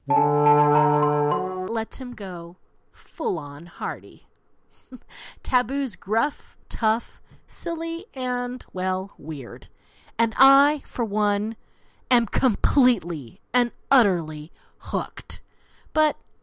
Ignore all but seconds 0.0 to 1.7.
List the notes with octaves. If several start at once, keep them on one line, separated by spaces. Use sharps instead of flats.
C#3 A5
D3 G#5
A5
A#5
C6
F#3 C6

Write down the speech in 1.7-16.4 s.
lets him go full on Hardy. Taboo's gruff, tough, silly, and, well, weird. And I, for one, am completely and utterly hooked. But